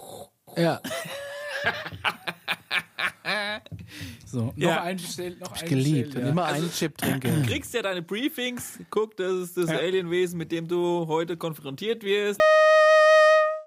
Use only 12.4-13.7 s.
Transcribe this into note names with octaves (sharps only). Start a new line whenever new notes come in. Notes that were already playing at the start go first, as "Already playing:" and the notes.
Already playing: D#5